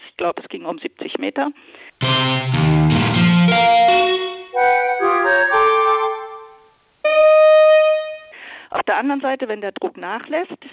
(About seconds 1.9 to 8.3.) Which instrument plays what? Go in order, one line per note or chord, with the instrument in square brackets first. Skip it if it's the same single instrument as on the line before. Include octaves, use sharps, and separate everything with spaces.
[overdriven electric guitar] C3 C5
D#2
G2 A#2
F3
A#4 F5
F#4
[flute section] B4 F#5 G5
F4 G4 D#6 G#6
C#5 A#5 G6 G#6
A4 G5 C6 D6
[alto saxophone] D#5